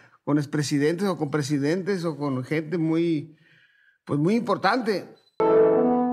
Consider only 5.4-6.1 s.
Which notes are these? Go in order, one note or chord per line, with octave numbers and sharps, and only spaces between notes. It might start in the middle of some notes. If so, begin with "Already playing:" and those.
Already playing: F#2 E3 G#3 A4
B3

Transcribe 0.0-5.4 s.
con expresidentes o con presidentes o con gente muy, pues muy importante.